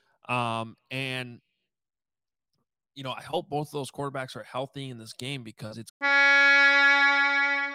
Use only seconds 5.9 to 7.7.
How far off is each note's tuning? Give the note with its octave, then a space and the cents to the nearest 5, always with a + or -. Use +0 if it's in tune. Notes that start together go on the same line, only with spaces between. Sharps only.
C#4 +20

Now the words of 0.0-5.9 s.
Um, and you know, I hope both of those quarterbacks are healthy in this game because it's